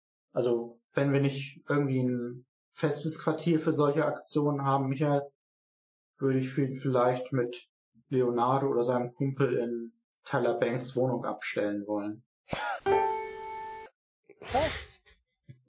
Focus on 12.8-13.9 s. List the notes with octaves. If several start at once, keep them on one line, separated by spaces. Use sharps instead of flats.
G4
A4